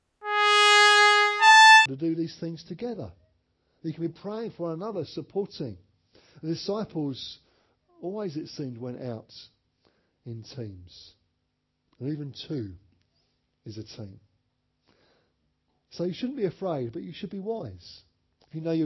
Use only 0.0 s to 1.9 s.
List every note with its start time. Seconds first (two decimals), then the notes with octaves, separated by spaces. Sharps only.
0.24 G#4
1.41 A5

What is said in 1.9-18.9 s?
to do these things together. You can be praying for one another, supporting. The disciples always, it seemed, went out in teams. And even two is a team. So you shouldn't be afraid, but you should be wise. If you know you're